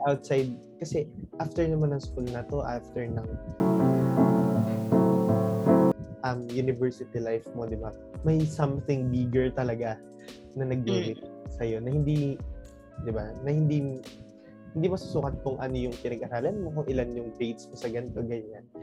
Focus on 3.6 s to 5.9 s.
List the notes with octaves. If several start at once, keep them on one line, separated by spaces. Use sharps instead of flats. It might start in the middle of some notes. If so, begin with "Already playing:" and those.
Already playing: C3 F#3 A3 C#4 E4
C3
F#3 A3 C#4 E4
A2
F#3 A3 C4 E4
A2
F#3 A3 C4 E4